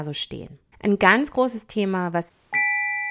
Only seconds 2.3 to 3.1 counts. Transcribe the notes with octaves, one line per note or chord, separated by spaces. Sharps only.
G#5 B6 D7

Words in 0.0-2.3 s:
so stehen. Ein ganz großes Thema, was